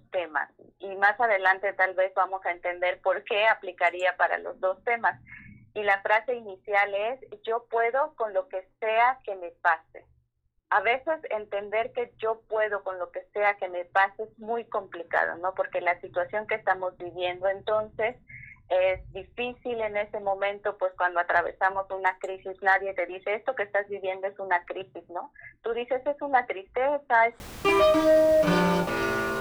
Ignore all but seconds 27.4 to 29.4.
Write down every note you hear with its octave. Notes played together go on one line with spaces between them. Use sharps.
E4 G4
D#5
D#4
G2 F3
A2 C3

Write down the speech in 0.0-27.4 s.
temas. Y más adelante tal vez vamos a entender por qué aplicaría para los dos temas. Y la frase inicial es, yo puedo con lo que sea que me pase. A veces entender que yo puedo con lo que sea que me pase es muy complicado, ¿no? Porque la situación que estamos viviendo entonces es difícil en ese momento, pues cuando atravesamos una crisis, nadie te dice esto que estás viviendo es una crisis, ¿no? Tú dices es una tristeza, es